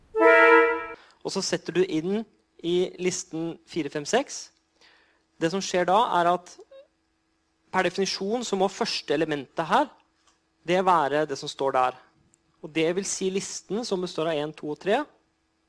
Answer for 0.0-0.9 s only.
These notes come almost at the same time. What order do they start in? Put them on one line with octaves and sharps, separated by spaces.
A4 E4 A#4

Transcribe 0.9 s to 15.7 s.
og så setter du inn i listen 4, 5, 6 Det som skjer da, er at per definisjon så må første elementet her det være det som står der. Og det vil si listen, som består av 1, 2 og 3.